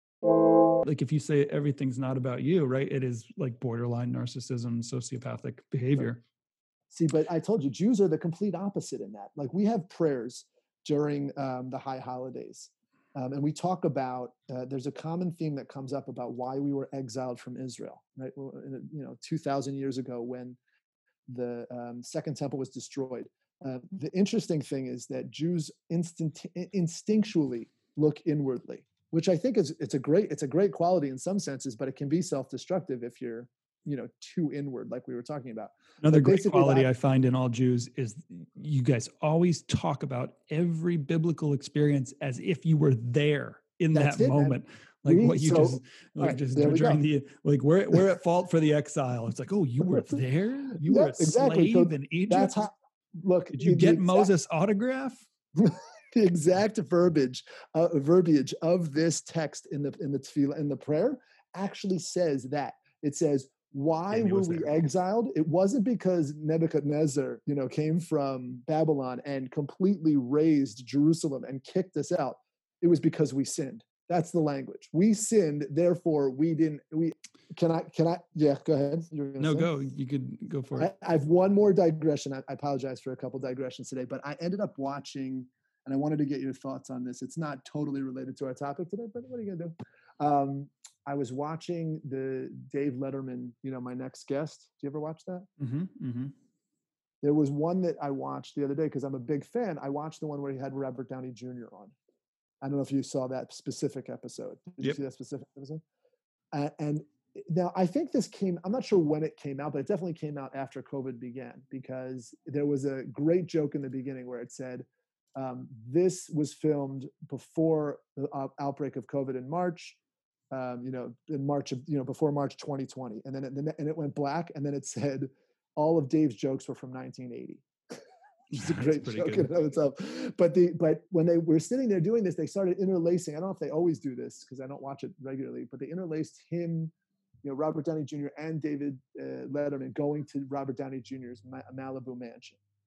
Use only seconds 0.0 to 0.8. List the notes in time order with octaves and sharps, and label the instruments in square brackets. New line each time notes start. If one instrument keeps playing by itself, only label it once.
[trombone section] E3 A3 C5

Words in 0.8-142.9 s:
Like if you say everything's not about you, right? It is like borderline narcissism, sociopathic behavior. See, but I told you, Jews are the complete opposite in that. Like we have prayers during um, the high holidays. Um, and we talk about uh, there's a common theme that comes up about why we were exiled from Israel, right? You know, 2,000 years ago when the um, Second Temple was destroyed. Uh, the interesting thing is that Jews instant, instinctually look inwardly which I think is it's a great it's a great quality in some senses, but it can be self-destructive if you're you know too inward, like we were talking about. Another but great quality that, I find in all Jews is you guys always talk about every biblical experience as if you were there in that it, moment. Man. Like we, what you so, just like right, just during the like we're we're at fault for the exile. It's like, oh, you were there? You were a exactly. slave so in Egypt. How look. Did you get Moses' autograph? the exact verbiage uh, verbiage of this text in the in the tefillah in the prayer actually says that it says why were we there. exiled it wasn't because nebuchadnezzar you know came from babylon and completely razed jerusalem and kicked us out it was because we sinned that's the language we sinned therefore we didn't we can i can i yeah go ahead no say? go you could go for it I, I, have one more digression I, I apologize for a couple digressions today but i ended up watching and I wanted to get your thoughts on this. It's not totally related to our topic today, but what are you gonna do? Um, I was watching the Dave Letterman, you know, my next guest. Do you ever watch that? Mm-hmm, mm-hmm. There was one that I watched the other day because I'm a big fan. I watched the one where he had Robert Downey Jr. on. I don't know if you saw that specific episode. Did yep. you see that specific episode? Uh, and now I think this came, I'm not sure when it came out, but it definitely came out after COVID began because there was a great joke in the beginning where it said, um, this was filmed before the outbreak of COVID in March. Um, you know, in March of you know before March 2020, and then it, and it went black, and then it said all of Dave's jokes were from 1980. It's a great joke in and of itself. But the but when they were sitting there doing this, they started interlacing. I don't know if they always do this because I don't watch it regularly, but they interlaced him, you know, Robert Downey Jr. and David uh, Letterman going to Robert Downey Jr.'s Malibu mansion,